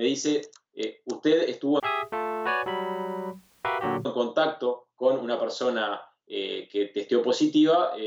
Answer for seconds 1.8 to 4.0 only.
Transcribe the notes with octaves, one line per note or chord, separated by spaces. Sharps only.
G4 G#4 E5 G#5 D#6
A3 F4 A4
F#4 B4 C#5 D5 G#5
F#3 G3 B5
F#4 G4 A#4 B4 E5 F5
A#2 D3 F#3 F#4 G4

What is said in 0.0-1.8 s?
dice, eh, usted estuvo